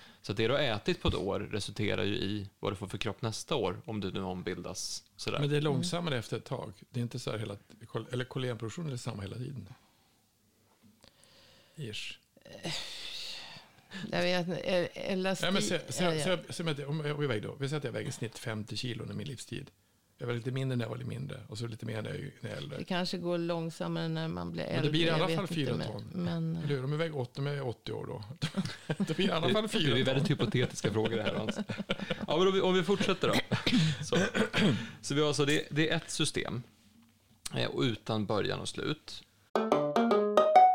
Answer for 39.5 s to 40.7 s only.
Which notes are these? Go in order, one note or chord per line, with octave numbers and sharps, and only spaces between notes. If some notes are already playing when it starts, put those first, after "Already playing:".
A3
D3
A#3
G#3
D#5
F#5